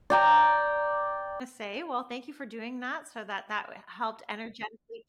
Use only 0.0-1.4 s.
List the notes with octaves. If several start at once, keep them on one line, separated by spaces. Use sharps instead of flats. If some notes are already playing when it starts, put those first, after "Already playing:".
D5 G5 A#5